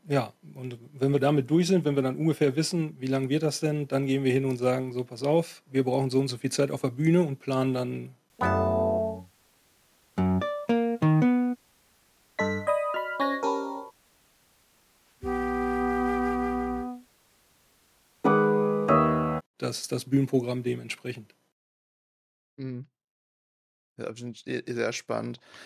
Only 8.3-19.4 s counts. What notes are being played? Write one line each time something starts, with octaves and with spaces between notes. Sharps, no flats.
G1 F#2 A3 B3 G4 A5
F#2
D5
A#3
D#3
B3
G2 A4 D#5 C6 B6
D5 D#5 B5 D#6
F#4 D#5 B5 F6
C#4 C5 G#5 C#6 A#6
C#4 G4 A#4 A5 B5
A#1 B3 G4
D#3 G#3 G#4 B4 F#5 D6
D#2 D#3 C#5 D#5 E5